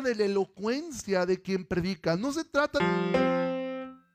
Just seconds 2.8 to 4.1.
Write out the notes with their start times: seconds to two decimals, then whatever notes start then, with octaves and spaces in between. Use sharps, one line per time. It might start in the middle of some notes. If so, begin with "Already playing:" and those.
Already playing: F3 G3
3.14 C4